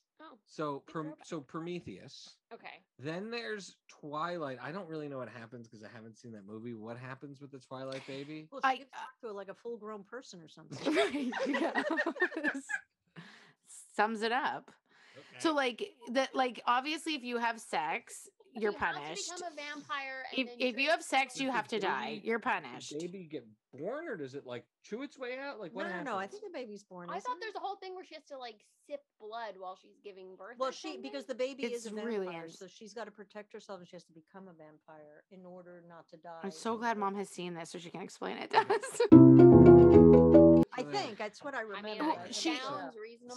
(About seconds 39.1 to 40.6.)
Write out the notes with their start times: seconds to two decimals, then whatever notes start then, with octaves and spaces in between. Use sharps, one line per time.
39.12 C3 E4
39.39 F4
39.52 E2
39.66 F4
39.93 E2 G#4
40.13 B4
40.33 E3 D5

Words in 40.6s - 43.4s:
I think that's what I I remember. mean, I she- looked it sounds reasonable.